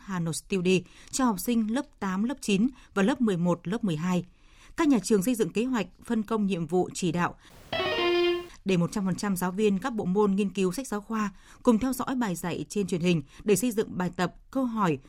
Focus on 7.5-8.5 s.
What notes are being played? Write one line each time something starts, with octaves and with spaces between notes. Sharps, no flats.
E5
F#4
D#5
A#4
F4